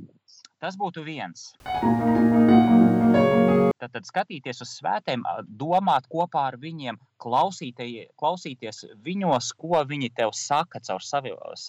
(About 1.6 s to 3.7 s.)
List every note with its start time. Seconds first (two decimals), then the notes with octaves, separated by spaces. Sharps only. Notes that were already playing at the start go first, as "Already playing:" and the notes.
1.66 F#5
1.75 G#5
1.82 A#2 A#5
1.99 A#3 D#4
2.07 A#5
2.15 A#2 G#5
2.32 A#3 D#4
2.48 A#2 F#5
2.65 F#3 A#3 D#4
2.81 A#2
2.98 F#3 A#3 D#4
3.14 C#3 C#5
3.31 F#3 A#3
3.48 C#3 G#4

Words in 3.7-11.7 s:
Tad, tad skatīties uz svētiem, domāt kopā ar viņiem, klausīties viņos, ko viņi tev saka caur, savi,